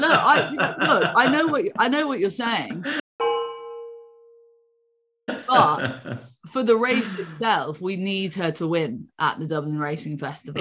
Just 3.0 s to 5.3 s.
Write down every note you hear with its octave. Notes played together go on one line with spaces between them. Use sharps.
A#4 G#5 C6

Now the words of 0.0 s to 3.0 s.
Look, I, look, I know what I know what you're saying,